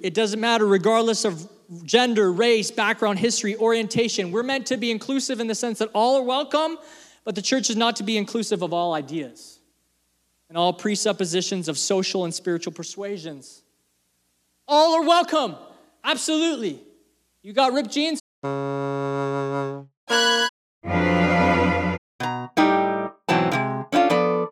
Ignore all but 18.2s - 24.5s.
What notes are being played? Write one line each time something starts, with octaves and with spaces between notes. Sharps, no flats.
C#3
A#3 B5 F#6 G#6
F2 F3 F#3 D4 B4 F5
B2 A#5
A2 G3 D#4 G4
G#2 B2 E3 F#3 C4 A5
A2 C3 G#3
C#4 D4 E4 F4 A4
F3 B3 A4 D5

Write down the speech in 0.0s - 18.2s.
It doesn't matter, regardless of gender, race, background, history, orientation. We're meant to be inclusive in the sense that all are welcome, but the church is not to be inclusive of all ideas and all presuppositions of social and spiritual persuasions. All are welcome, absolutely. You got ripped jeans?